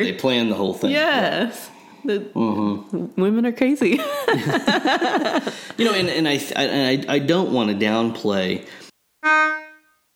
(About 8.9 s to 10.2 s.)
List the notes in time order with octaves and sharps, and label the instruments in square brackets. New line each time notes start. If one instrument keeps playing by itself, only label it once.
[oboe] D#4